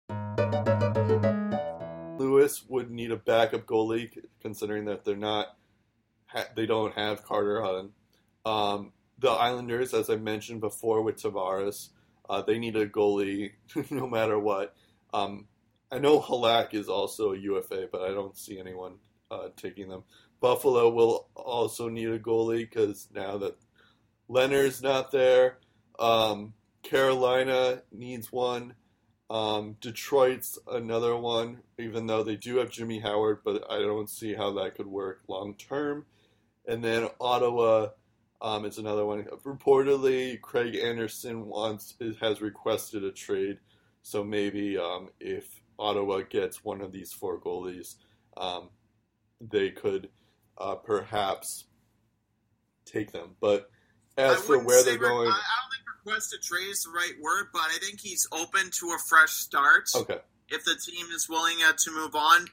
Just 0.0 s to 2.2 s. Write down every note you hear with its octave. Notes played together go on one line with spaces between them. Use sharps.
G#2
G#2 B4 D5
D5 F#5
G#2 C#5 E5
B4 D5
G#2 A4 C#5
F#4 A4
G#3 C#5 E5
E2 D5 F#5
E3